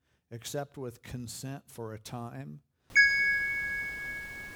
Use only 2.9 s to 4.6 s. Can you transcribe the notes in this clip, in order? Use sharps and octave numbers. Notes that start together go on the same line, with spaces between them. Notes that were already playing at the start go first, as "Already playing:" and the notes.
G#6 C#7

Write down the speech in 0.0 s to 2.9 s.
except with consent for a time